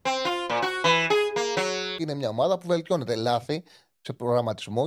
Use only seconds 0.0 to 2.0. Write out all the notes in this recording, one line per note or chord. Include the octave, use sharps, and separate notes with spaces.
C4
F4
A#2
F#4
E3
G#4
A#3
F#3